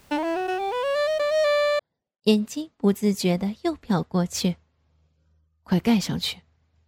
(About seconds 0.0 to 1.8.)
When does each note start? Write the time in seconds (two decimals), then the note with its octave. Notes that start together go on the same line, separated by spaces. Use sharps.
0.11 D4
0.18 D#4
0.23 E4
0.36 F#4
0.48 F#4
0.59 G4
0.72 B4
0.83 C#5
0.95 D5
1.07 D#5
1.19 D5
1.31 D#5
1.44 D5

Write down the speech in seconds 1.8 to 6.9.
眼睛不自觉的又瞟过去。快盖上去！